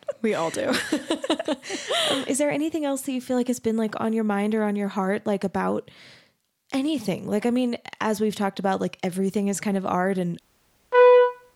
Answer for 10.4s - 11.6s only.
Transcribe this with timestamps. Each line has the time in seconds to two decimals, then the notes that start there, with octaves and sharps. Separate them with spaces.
10.93 B4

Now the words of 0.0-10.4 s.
we all do. Um, is there anything else that you feel like has been like on your mind or on your heart like about anything like i mean as we've talked about like everything is kind of art and